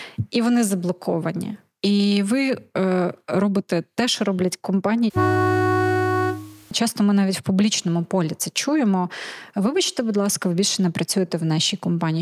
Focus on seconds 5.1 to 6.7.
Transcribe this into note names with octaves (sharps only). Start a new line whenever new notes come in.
G#2 D#4 F#4 C#6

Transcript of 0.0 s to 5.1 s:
І вони заблоковані. І ви е, робите те, що роблять компанії.